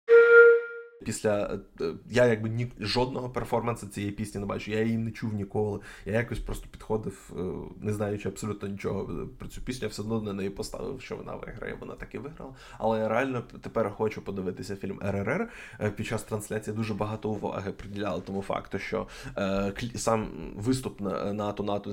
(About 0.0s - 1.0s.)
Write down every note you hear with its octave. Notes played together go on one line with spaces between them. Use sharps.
A#4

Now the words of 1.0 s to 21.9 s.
після е, я якби ні жодного перформансу цієї пісні не бачу. Я її не чув ніколи. Я якось просто підходив, е, не знаючи абсолютно нічого про цю пісню. Я все одно на неї поставив, що вона виграє. Вона так і виграла. Але я реально тепер хочу подивитися фільм РРР під час трансляції трансляції дуже багато уваги приділяли тому факту, що е, сам виступ НАТО НАТО